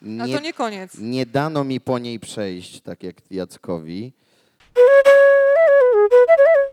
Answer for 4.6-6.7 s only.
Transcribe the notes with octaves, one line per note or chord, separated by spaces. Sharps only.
B4
C#5
C#5
E5
C#5
B4
G#4
B4
E5
C#5
E5
C#5